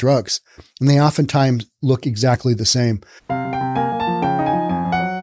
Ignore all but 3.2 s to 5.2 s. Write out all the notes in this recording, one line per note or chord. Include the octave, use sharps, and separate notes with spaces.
C3 F5
C3
G5
C3
A#3 G#5
A#3
A5
F3
C#3 G5
D#4
G#5
F3
F2 G#5
F2
F#5
F#3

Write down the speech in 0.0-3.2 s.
drugs and they oftentimes look exactly the same.